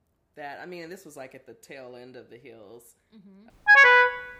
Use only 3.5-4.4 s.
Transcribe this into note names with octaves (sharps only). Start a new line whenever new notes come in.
G#5
C#5
B4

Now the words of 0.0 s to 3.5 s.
that i mean this was like at the tail end of the hills Mm-hmm.